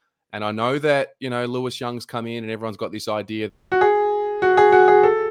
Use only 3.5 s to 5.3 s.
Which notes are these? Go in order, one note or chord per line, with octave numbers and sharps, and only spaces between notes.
F#4
G#4
F#4
G#4
F#4
G#4
A4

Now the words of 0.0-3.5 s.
And I know that you know Lewis Young's come in, and everyone's got this idea